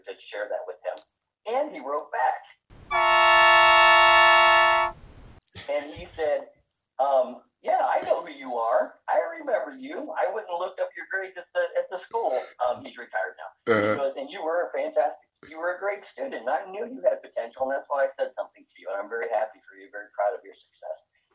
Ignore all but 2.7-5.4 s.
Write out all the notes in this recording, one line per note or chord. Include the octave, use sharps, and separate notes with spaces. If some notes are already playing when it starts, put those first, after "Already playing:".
F4 E5 A5 A#5 C#6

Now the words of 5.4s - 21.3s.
and he said, um, "Yeah, I know who you are. I remember you. I went and looked up your grades at the at the school. Um, he's retired now. Uh-huh. Goes, and you were a fantastic you were a great student. I knew you had potential, and that's why I said something to you. And I'm very happy for you, very proud of your success.